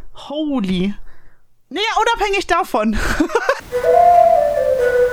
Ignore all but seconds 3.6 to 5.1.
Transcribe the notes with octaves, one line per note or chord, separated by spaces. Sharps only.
B4
E5
F5
E5
D5
C5
B4